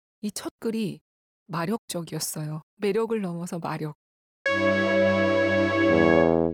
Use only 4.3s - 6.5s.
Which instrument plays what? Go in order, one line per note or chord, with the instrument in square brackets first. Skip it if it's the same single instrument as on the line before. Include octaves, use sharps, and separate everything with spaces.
[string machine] G2 E4 [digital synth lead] C#5
[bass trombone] E2